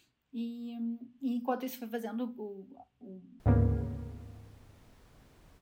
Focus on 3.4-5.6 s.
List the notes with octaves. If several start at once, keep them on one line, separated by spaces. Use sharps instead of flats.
D2 G#2 C#3 E3 A#3 B3